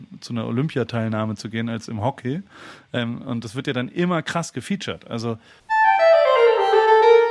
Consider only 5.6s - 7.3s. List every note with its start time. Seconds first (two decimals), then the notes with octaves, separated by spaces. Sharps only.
5.70 A5
5.84 G5
5.99 E5
6.14 D5
6.25 C5
6.36 A#4
6.47 A4
6.58 G4
6.73 A4
6.87 A4
7.02 A#4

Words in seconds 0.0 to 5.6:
zu einer Olympiateilnahme zu gehen als im Hockey. Ähm, und das wird ja dann immer krass gefeatured. Also